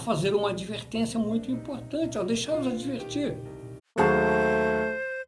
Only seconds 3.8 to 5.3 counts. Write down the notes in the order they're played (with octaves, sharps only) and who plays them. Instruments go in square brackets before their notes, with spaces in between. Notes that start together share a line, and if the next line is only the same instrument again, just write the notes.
[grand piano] D#2 F#3 [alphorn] A3 [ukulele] F#4 G#4 A5 [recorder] C5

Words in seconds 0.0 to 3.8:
fazer uma advertência muito importante, ó, deixar-nos advertir.